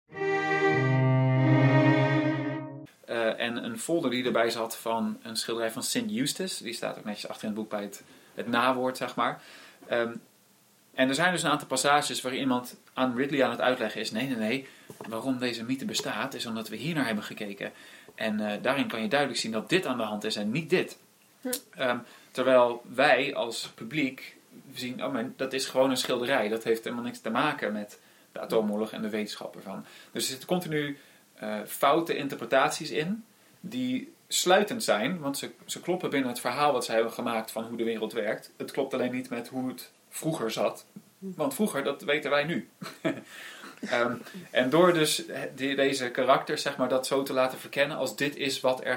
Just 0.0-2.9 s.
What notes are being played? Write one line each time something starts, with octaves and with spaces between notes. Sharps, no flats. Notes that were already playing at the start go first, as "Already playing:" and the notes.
D#3 G4
C3
C#3 D#4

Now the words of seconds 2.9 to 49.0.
Uh, en een folder die erbij zat van een schilderij van St. Eustace. Die staat ook netjes achter in het boek bij het, het nawoord, zeg maar. Um, en er zijn dus een aantal passages waarin iemand aan Ridley aan het uitleggen is: nee, nee, nee, waarom deze mythe bestaat, is omdat we hier naar hebben gekeken. En uh, daarin kan je duidelijk zien dat dit aan de hand is en niet dit. Hm. Um, terwijl wij als publiek zien: oh, maar dat is gewoon een schilderij. Dat heeft helemaal niks te maken met de atoomoorlog en de wetenschap ervan. Dus er zitten continu uh, foute interpretaties in, die sluitend zijn, want ze, ze kloppen binnen het verhaal wat zij hebben gemaakt van hoe de wereld werkt. Het klopt alleen niet met hoe het vroeger zat. Want vroeger, dat weten wij nu. um, en door dus die, deze karakters, zeg maar, dat zo te laten verkennen als dit is wat er